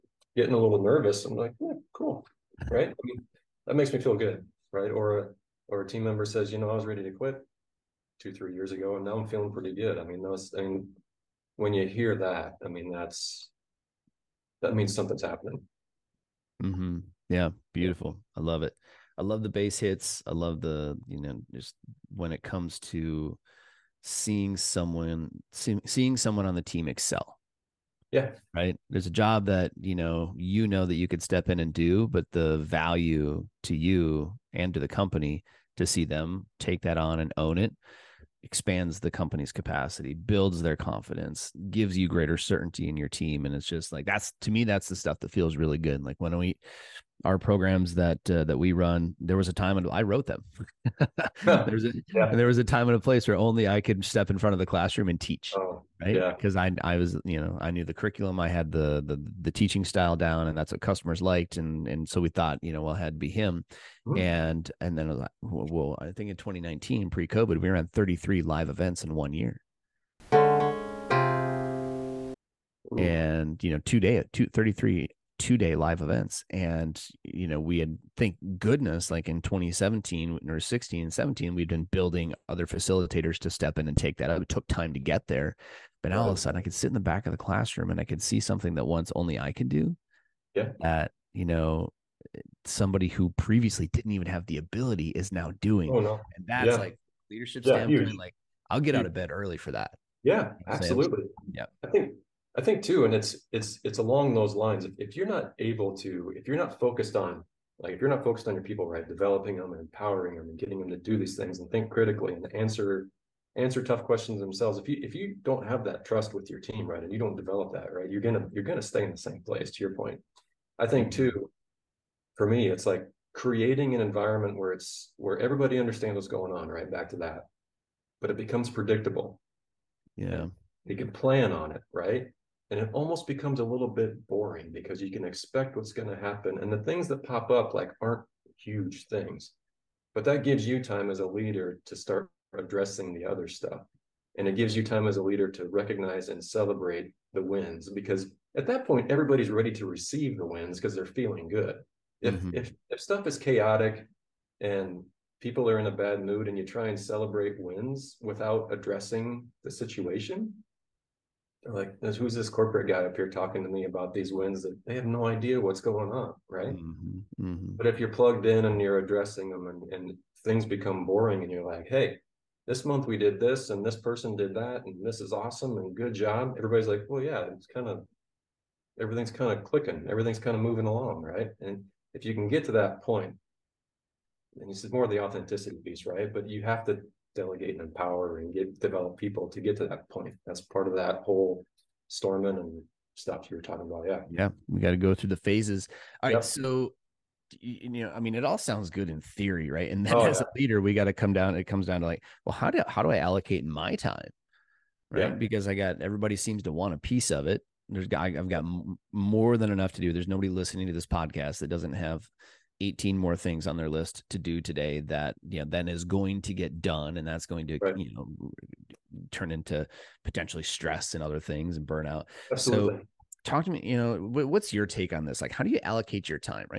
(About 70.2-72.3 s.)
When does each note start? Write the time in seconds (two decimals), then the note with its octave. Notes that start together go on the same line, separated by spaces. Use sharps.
70.32 D3 G#3 C#4
70.60 C#4
71.10 C3 F4 G4 G#4